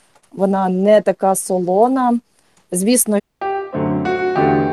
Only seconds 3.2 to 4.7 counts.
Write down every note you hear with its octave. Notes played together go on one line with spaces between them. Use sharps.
G4
F#2 D3 A3 C4
F#4
E2 D3 A3 D4 G4